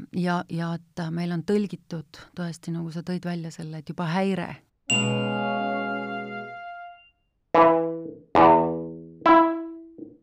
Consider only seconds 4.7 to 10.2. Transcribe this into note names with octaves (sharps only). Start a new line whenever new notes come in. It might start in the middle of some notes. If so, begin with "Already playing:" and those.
B2 G#3 C#4 F5 F7
E3
E2
E4